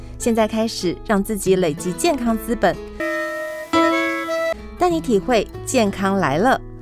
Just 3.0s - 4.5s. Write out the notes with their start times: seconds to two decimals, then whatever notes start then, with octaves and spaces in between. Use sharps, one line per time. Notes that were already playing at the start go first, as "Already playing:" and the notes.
Already playing: E4 D#5
3.73 E4 C#5
3.82 D#5
3.91 C#5
4.27 E5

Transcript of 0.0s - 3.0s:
现在开始让自己累积健康资本，